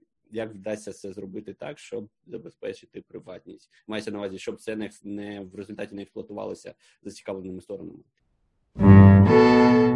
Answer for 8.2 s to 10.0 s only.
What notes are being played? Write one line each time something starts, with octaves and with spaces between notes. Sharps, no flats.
A1 G2
B2 A4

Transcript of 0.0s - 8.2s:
Як вдасться це зробити так, щоб забезпечити приватність? Мається на увазі, щоб це не, не в результаті не експлуатувалося зацікавленими сторонами.